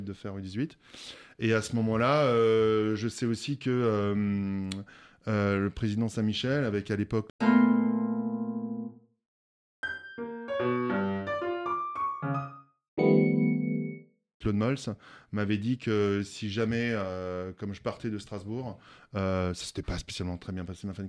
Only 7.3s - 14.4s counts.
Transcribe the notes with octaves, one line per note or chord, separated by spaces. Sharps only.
A#2 A3 B3 F4 C6
G6
A#3
C#5
B2
G2
D5
F4
D6
C#6
C#3
D#6
D#3 F3 G3 A3 B3 C#7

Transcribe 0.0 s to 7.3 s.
de faire U18. Et à ce moment-là, je sais aussi que euh, le président Saint-Michel, avec à l'époque